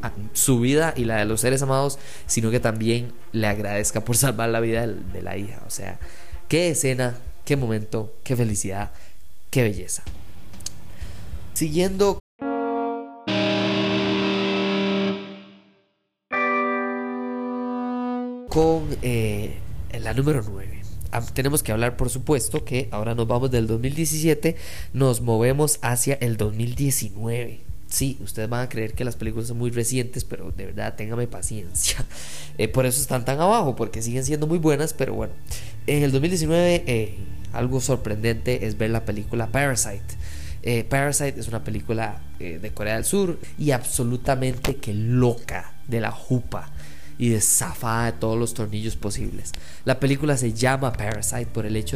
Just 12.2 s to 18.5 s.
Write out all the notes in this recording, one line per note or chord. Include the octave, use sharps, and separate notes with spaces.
A#3 C#4
G3 D#4
B3 G4 D5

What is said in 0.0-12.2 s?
su vida y la de los seres amados, sino que también le agradezca por salvar la vida de la hija. O sea, qué escena, qué momento, qué felicidad, qué belleza. Siguiendo